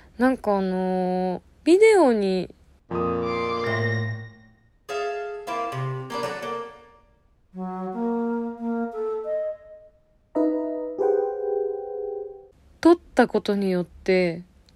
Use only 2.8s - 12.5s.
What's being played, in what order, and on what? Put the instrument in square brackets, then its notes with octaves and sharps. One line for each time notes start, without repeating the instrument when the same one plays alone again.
[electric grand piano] F2 D#6 [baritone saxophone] A#2
[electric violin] C6 D6
[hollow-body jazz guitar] A2 [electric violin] A#6
[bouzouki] G#4 A4 E5 F5
A#3 C4 E4 F4
C3
A#3 B3 D4
F#3 A4 F#5
A#3
[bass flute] F#3
A#3
A#3
A4
D#5
[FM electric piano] D#4 B4 D#5 E5 A#5
G4 G#4 B4 C5 F#5 G5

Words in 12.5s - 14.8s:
撮ったことによって